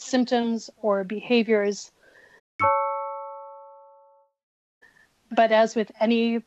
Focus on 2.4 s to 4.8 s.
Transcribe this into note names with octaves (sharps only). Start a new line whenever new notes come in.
C#5 A5 C#6 E6 C#7